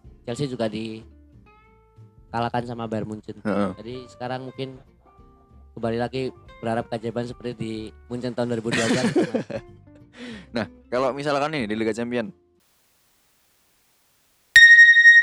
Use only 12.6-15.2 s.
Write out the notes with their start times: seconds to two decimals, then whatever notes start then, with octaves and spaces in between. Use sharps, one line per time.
14.56 A#6